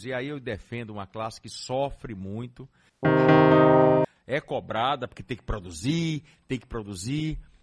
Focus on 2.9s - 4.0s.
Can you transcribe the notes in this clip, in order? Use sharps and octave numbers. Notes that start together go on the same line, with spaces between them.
C3 D#3
D#3
D#4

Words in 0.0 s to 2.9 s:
E aí eu defendo uma classe que sofre muito,